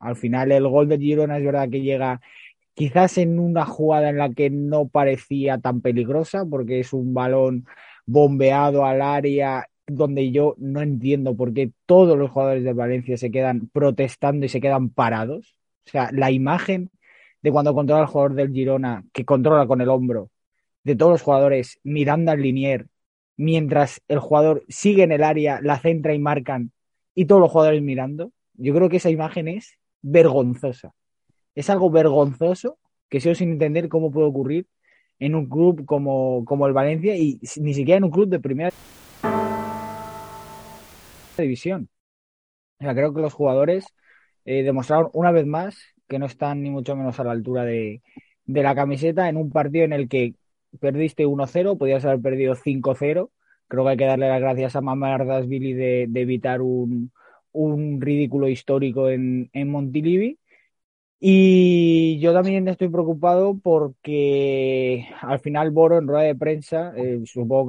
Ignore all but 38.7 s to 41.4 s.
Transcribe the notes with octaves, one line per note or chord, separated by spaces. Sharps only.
G#1 A3 G4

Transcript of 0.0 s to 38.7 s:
Al final, el gol de Girona es verdad que llega quizás en una jugada en la que no parecía tan peligrosa, porque es un balón bombeado al área donde yo no entiendo por qué todos los jugadores de Valencia se quedan protestando y se quedan parados. O sea, la imagen de cuando controla el jugador del Girona, que controla con el hombro, de todos los jugadores mirando al linier, mientras el jugador sigue en el área, la centra y marcan, y todos los jugadores mirando, yo creo que esa imagen es vergonzosa. Es algo vergonzoso que sigo sin entender cómo puede ocurrir en un club como, como el Valencia y ni siquiera en un club de primera